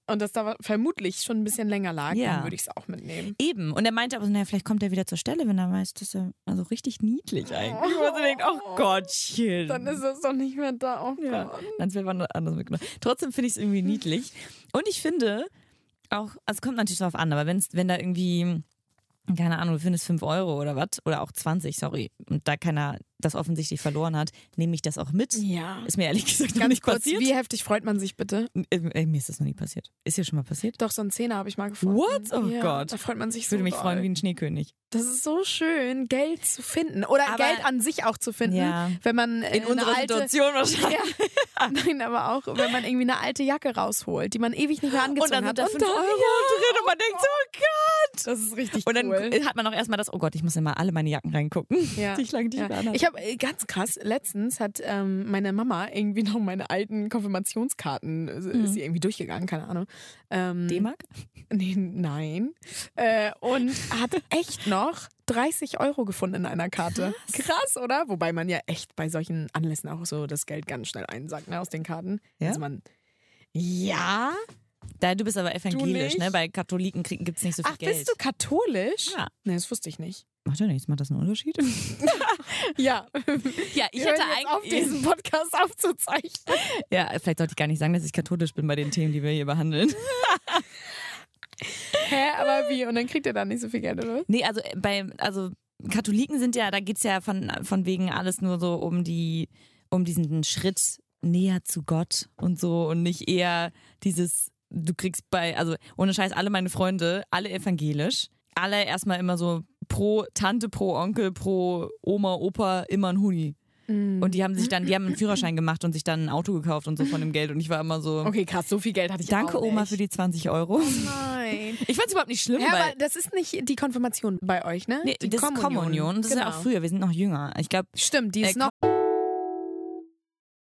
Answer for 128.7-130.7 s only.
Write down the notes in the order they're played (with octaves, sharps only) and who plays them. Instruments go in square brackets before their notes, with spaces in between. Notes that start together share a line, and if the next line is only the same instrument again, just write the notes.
[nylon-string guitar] E4 F#4 A4